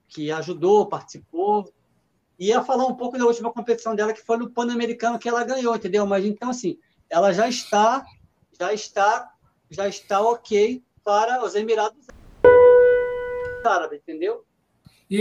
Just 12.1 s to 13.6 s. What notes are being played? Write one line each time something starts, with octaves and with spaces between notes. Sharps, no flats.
B4